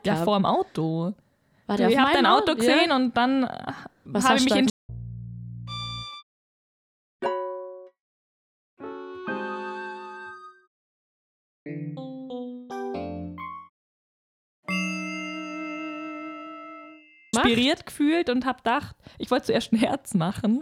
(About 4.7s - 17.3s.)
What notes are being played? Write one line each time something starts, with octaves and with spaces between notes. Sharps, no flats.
A#1
D6
F#4 C#5 G5 B5
C#4 F#4 A4
G3 G#3 C4 A5 D#6 G6
D3 E3
C4
B3
B3 G4 B4 G5
F2 F3 A3 D4 F4
C6 C#6
F#3 D#4 E5 C7 E7 F7